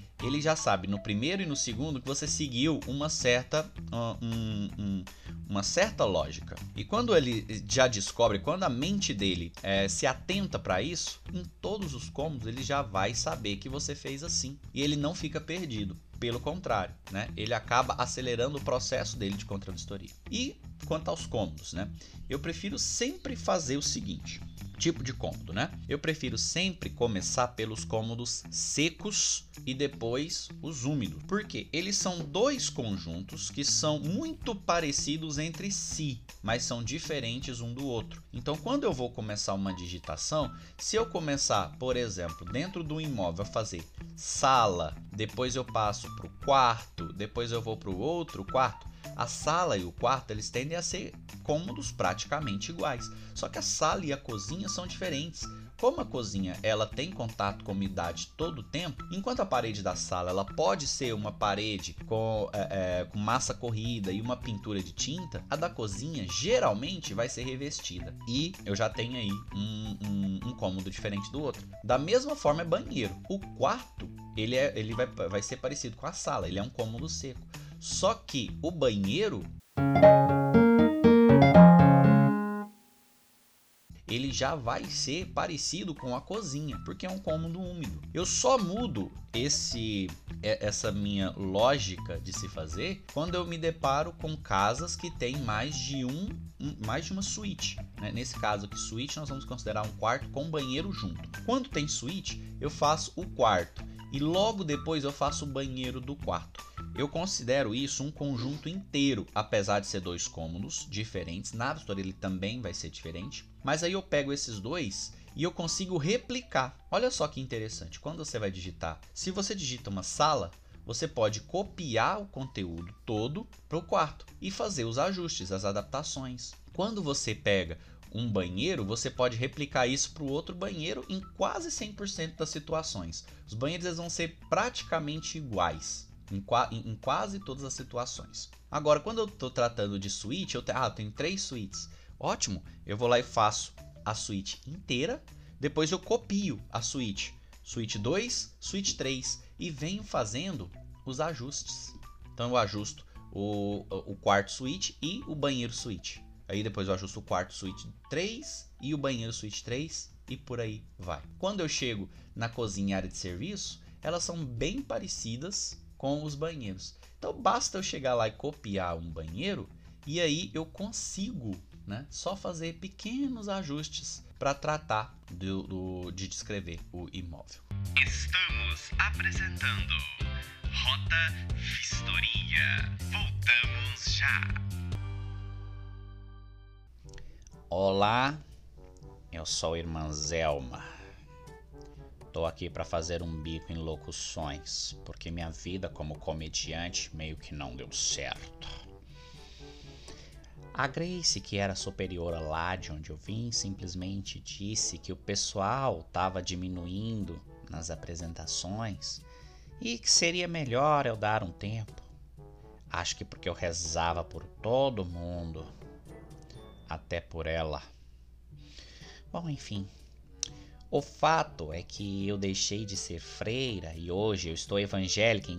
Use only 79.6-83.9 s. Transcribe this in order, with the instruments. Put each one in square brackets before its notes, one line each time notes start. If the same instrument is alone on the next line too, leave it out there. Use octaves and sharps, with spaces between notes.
[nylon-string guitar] C#3
F5
C#3 D#5 G#5
C#3
A#3
D#4
A#3
C#3
F5
F3 D#5 G#5
C#3
G#3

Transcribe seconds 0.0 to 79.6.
ele já sabe no primeiro e no segundo que você seguiu uma certa, um, um, uma certa lógica. E quando ele já descobre, quando a mente dele é, se atenta para isso, em todos os cômodos ele já vai saber que você fez assim. E ele não fica perdido. Pelo contrário, né? ele acaba acelerando o processo dele de contradistoria. E quanto aos cômodos, né? eu prefiro sempre fazer o seguinte: tipo de cômodo, né? Eu prefiro sempre começar pelos cômodos secos e depois os úmidos. Porque eles são dois conjuntos que são muito parecidos entre si, mas são diferentes um do outro. Então, quando eu vou começar uma digitação, se eu começar, por exemplo, dentro do imóvel fazer sala, depois eu passo para o quarto, depois eu vou para o outro quarto, a sala e o quarto eles tendem a ser cômodos praticamente iguais. Só que a sala e a cozinha são diferentes. Como a cozinha ela tem contato com a umidade todo o tempo, enquanto a parede da sala ela pode ser uma parede com, é, é, com massa corrida e uma pintura de tinta, a da cozinha geralmente vai ser revestida. E eu já tenho aí um, um, um cômodo diferente do outro. Da mesma forma é banheiro. O quarto ele, é, ele vai, vai ser parecido com a sala, ele é um cômodo seco. Só que o banheiro